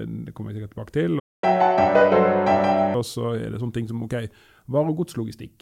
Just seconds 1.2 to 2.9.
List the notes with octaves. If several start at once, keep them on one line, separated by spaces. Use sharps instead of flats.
F#3 E5 G5
F#5 A5
G2 E5 G5
B4 D#5
F#3 A4 C5
G2 E5 G5
E5 G5